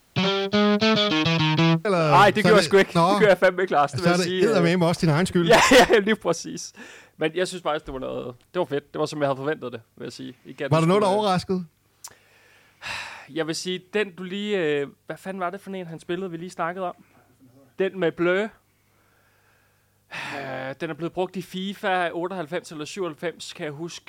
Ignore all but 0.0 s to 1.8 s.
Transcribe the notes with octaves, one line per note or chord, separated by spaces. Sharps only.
F#3
G3
G#3
A3
G#3
D#3
E3
D#3
E3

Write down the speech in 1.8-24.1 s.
Eller, Nej, det gjorde jeg sgu ikke. Nå, Det gjorde jeg fandme ikke, Lars. Det så vil er det sige. øh, eddermame også din egen skyld. Ja, ja, lige præcis. Men jeg synes faktisk, det var noget... Det var fedt. Det var, som jeg havde forventet det, vil jeg sige. Igen, Var der noget, der overraskede? Jeg vil sige, den du lige... Øh, hvad fanden var det for en, han spillede, vi lige snakkede om? Den med blø. Øh, den er blevet brugt i FIFA 98 eller 97, kan jeg huske.